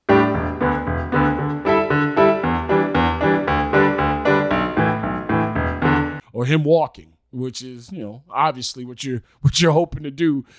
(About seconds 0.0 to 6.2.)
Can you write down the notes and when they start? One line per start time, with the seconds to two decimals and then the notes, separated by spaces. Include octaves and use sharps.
0.09 A2 G3 D4 G4
0.34 E1
0.61 D2 D3 B3
0.87 E1
1.12 D2 D3 B3
1.39 D3
1.65 G3 E4 A4 E5
1.90 D3
2.16 G3 E4 A4 E5
2.43 E2
2.69 E3 G3 D4
2.95 E2
3.21 E3 G3 D4
3.47 D2
3.73 D3 G3 D4 B4
3.98 D2
4.25 D3 G3 D4 B4
4.51 B1
4.77 A2 E3
5.03 B1
5.29 A2 E3
5.55 E1
5.82 E2 D3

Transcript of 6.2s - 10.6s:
or him walking, which is you know obviously what you're what you're hoping to do